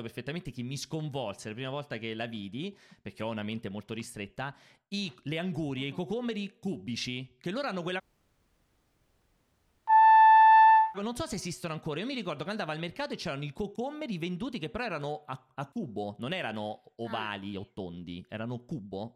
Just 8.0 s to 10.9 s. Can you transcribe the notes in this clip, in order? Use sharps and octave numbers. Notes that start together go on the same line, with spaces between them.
A5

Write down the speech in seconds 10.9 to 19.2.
Non so se esistono ancora, io mi ricordo che andavo al mercato e c'erano i cocommeri venduti che però erano a, a cubo, non erano ovali o tondi, erano cubo.